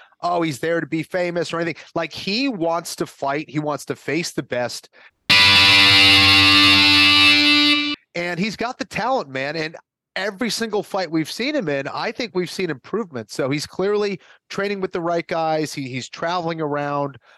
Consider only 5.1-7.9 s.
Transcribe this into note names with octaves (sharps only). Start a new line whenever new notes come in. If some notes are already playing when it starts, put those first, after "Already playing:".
D4 B4